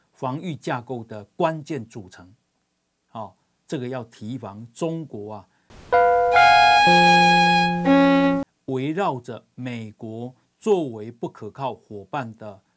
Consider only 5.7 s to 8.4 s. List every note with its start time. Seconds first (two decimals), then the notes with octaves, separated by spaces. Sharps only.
5.93 B4 F5
6.35 F5 F#5 G#5
6.87 F3
7.86 C#4